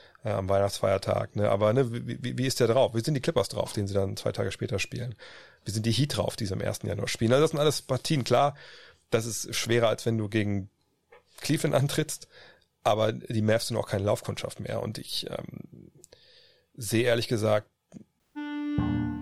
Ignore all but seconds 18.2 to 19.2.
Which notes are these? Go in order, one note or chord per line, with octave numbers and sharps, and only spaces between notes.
D4
E2 A#2 G3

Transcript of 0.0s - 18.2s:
äh, am Weihnachtsfeiertag, ne? aber ne, wie, wie ist der drauf? Wie sind die Clippers drauf, den sie dann zwei Tage später spielen? Wie sind die Heat drauf, die sie im ersten Januar spielen? Also das sind alles Partien, klar, das ist schwerer, als wenn du gegen Cleveland antrittst, aber die Mavs sind auch keine Laufkundschaft mehr und ich ähm, sehe ehrlich gesagt